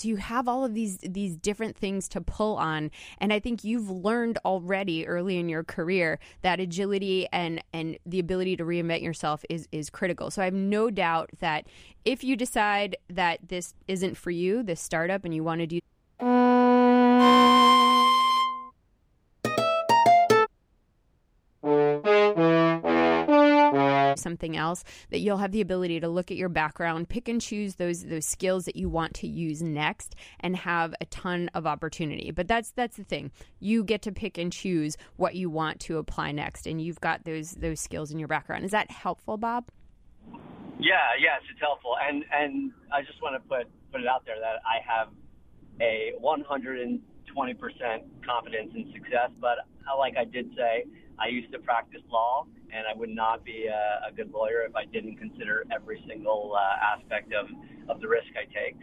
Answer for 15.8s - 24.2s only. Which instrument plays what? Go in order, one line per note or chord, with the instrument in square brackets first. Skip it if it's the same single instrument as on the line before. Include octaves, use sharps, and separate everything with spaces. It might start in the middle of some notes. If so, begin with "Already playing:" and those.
[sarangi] B3
[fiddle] C6
[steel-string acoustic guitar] D#5
E5
A#5
F5
A4
[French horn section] D3
G#3
E3
E2
D4
C#3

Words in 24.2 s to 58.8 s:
something else, that you'll have the ability to look at your background, pick and choose those those skills that you want to use next, and have a ton of opportunity. But that's that's the thing. You get to pick and choose what you want to apply next, and you've got those those skills in your background. Is that helpful, Bob? Yeah, yes, it's helpful. And and I just want to put put it out there that I have a 120% confidence in success, but like I did say, I used to practice law, and I would not be a, a good lawyer if I didn't consider every single uh, aspect of, of the risk I take.